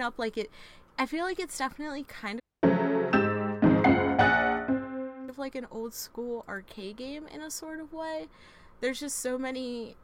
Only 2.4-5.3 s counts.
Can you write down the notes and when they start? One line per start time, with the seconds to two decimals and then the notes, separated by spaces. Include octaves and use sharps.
2.63 C#3 F3 F#3 A3
3.13 G#2 G4 E6 G6 A6 E7
3.62 G#2 D#3 F3 C4
3.84 F#1 C#2 F4 F#5 C7
4.18 A#1 F#5 G#5 F#6 A6
4.68 C4